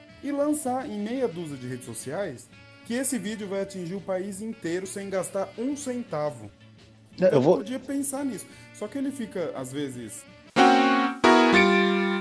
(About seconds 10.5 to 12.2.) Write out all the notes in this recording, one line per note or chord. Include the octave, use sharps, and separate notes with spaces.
A#3 C4 C#4 F#4 F#5 G5
B3 E4 F#4 G#4 A#4
G3 F4 A6 C#7 D7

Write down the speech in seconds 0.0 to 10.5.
e lançar em meia dúzia de redes sociais que esse vídeo vai atingir o país inteiro sem gastar um centavo. É, eu vou- podia pensar nisso. Só que ele fica, às vezes,